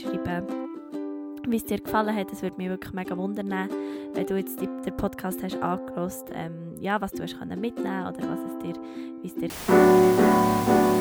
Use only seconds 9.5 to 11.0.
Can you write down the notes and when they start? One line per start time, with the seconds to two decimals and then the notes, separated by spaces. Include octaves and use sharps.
9.68 A2 F#3 B3 D4 F#4
10.17 A2 F#3 B3 D4 F#4
10.66 A2 F#3 B3 D4 F#4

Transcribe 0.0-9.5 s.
schreiben wie es dir gefallen hat. Es würde mich wirklich mega wundern, wenn du jetzt den Podcast hast angehört, ähm, ja, was du hast mitnehmen oder was es dir, wie es dir